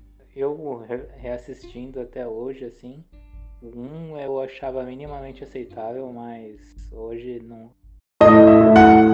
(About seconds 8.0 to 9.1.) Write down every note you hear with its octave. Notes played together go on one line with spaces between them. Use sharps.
A2 D#5
E5
A2
F#5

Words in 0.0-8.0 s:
Eu reassistindo até hoje, assim, o 1 eu achava minimamente aceitável, mas hoje não.